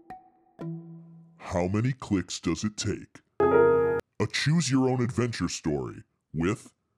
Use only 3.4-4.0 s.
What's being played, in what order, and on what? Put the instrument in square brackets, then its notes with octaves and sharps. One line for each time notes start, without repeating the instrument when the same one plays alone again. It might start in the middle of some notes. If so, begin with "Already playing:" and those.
Already playing: [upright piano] F2 F3 G#4
A#4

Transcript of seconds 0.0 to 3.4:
How many clicks does it take?